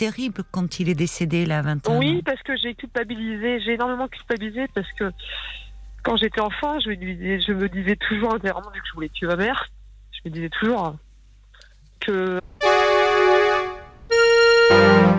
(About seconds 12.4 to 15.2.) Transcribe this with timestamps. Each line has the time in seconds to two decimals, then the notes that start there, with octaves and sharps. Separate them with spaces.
12.61 F#4 G#4 D5
14.11 A#4 F6
14.70 G2 F3 G3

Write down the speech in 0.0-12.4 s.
terrible quand il est décédé, là, à 20 ans. Oui, parce que j'ai culpabilisé, j'ai énormément culpabilisé parce que quand j'étais enfant, je me disais, je me disais toujours, intérieurement, vu que je voulais tuer ma mère, je me disais toujours que